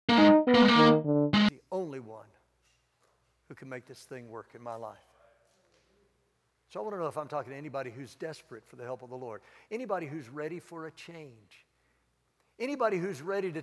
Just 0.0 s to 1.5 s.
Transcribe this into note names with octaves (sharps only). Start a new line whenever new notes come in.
A#3
G#3 D#4
B3
A#3
G#3
A#3
D#3
D3
G#3